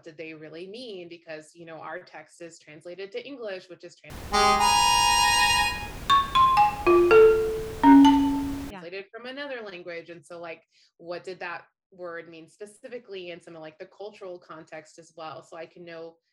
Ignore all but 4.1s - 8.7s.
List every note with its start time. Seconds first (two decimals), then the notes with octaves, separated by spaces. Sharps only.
4.33 G#3 G4
4.59 B4 G#5 A#5
6.10 C#6
6.35 C6
6.57 G#5
6.87 F4
7.11 A4
7.83 C#4
8.05 A5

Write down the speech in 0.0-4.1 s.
did they really mean? Because you know our text is translated to English, which is Yeah.